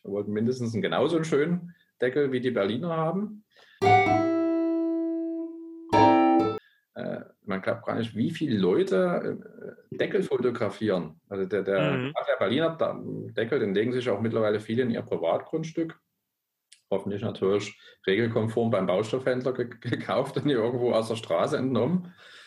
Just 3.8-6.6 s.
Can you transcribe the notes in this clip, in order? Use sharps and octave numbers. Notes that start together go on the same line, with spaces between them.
G4 F5 F#5
E4
C4 E4 A4 D5 G5 A#5
A4